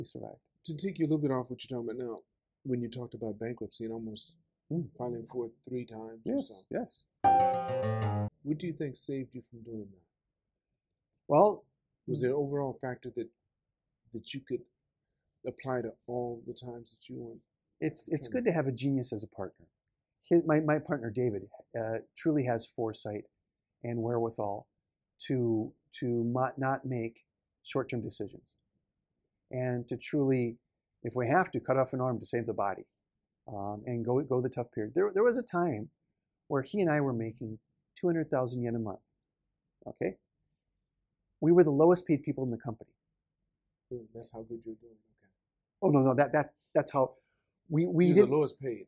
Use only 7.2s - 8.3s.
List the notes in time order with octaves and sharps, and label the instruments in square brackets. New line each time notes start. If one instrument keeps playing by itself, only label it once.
[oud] F3 [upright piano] G5
[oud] F#3
F3
B2
A2
G#2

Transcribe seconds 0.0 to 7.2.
We survived. To take you a little bit off what you're talking about now, when you talked about bankruptcy and almost Mm. filing for it three times or Yes, so, yes.